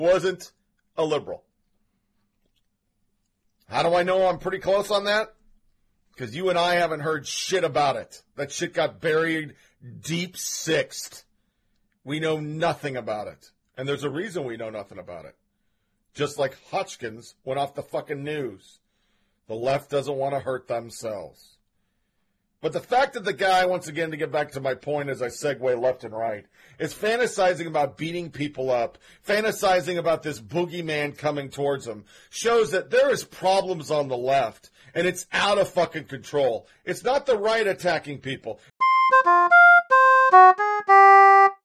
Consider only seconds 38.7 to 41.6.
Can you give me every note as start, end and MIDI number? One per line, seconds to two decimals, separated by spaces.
38.81 39.09 84
39.12 39.20 72
39.26 39.46 65
39.51 39.78 77
39.91 40.29 72
40.32 40.50 66
40.59 40.79 68
40.88 41.46 67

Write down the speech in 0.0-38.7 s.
wasn't a liberal. How do I know I'm pretty close on that? Because you and I haven't heard shit about it. That shit got buried deep sixth. We know nothing about it. And there's a reason we know nothing about it. Just like Hodgkins went off the fucking news. The left doesn't want to hurt themselves. But the fact that the guy, once again, to get back to my point as I segue left and right, is fantasizing about beating people up, fantasizing about this boogeyman coming towards him, shows that there is problems on the left. And it's out of fucking control. It's not the right attacking people.